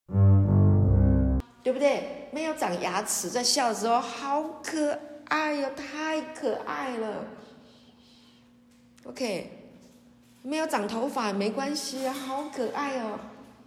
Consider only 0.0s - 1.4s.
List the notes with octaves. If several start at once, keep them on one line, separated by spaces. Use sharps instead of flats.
G2
G1
C2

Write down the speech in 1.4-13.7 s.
对不对？没有长牙齿，在笑的时候好可爱哟，太可爱了。OK，没有长头发没关系啊，好可爱哦。